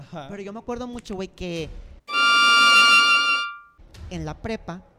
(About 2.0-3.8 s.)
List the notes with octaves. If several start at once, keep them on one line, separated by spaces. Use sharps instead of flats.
D6 F6